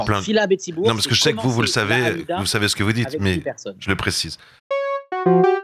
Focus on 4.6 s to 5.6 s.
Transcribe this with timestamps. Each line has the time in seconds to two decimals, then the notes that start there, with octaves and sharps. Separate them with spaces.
4.71 C#5
5.12 F#4
5.26 F3 F#4
5.44 G4